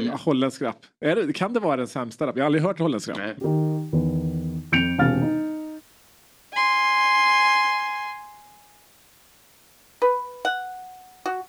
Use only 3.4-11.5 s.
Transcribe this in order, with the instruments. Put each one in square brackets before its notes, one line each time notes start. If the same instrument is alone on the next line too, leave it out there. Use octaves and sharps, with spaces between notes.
[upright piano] D#3 G4
E2 D#3
F2 G6 C#7 D7 F7
E1 C3 F5 F6 A6
D#4
[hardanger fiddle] G#5 C6
[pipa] B4
F#5
F#4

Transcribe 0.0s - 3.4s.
Mm. Holländsk rap. Det, kan det vara den sämsta rappen? Jag har aldrig hört holländsk rap. Men